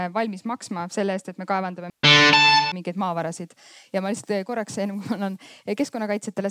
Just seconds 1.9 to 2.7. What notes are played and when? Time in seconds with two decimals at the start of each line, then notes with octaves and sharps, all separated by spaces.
2.04 D3
2.34 A5